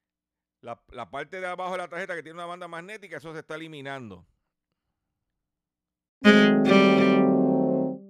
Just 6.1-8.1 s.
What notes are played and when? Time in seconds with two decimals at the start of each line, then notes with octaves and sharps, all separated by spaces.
6.24 D#3 F#3 G#3 A3 C4
6.66 G3